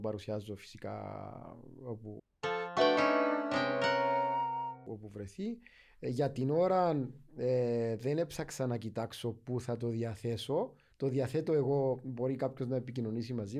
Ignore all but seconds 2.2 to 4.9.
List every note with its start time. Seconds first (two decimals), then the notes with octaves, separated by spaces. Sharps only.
2.43 F3 A4
2.77 A3 D4 F#4 B4 E5 G5 C#6
2.97 C#4 D#4 E4
3.51 C3 G#3 C#4 G5
3.81 A#4 F#5 A#5